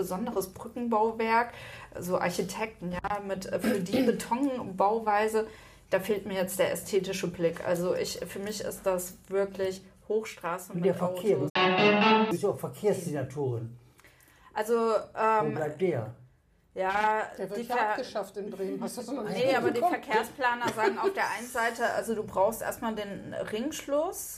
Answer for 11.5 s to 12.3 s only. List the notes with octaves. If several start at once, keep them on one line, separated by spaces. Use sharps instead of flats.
F#3
G#3
A3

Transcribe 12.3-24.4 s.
bist ja auch Verkehrssenatorin. Also Wo ähm, bleibt der? ja, Der wird die ja abgeschafft in Bremen. Hast du das noch nicht Nee, aber die mitbekommen? Verkehrsplaner sagen auf der einen Seite, also du brauchst erstmal den Ringschluss.